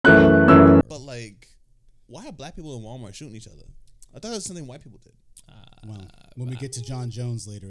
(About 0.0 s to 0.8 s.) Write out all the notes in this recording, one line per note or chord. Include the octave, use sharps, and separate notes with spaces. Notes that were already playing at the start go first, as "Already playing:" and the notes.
F#2 E3 A3 C#4 F#6
F#2 E3 A3 C#4 E6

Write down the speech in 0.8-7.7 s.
But but like, why are black people in Walmart shooting each other? I thought it was something white people did. Uh, well, when we get to John Jones later